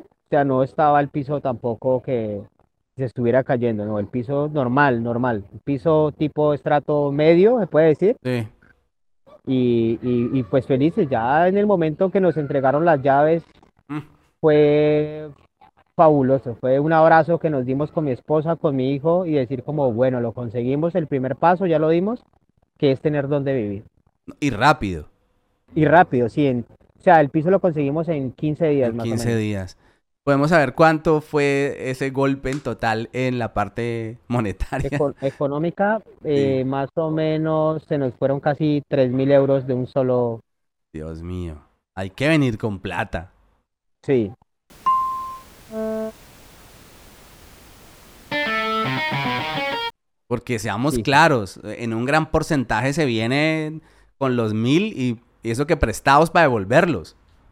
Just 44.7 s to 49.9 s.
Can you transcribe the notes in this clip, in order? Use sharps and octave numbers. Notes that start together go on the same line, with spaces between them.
C6
A3
D4
A3
C3
D#4
C#3
B2
D#3
C#4
A#4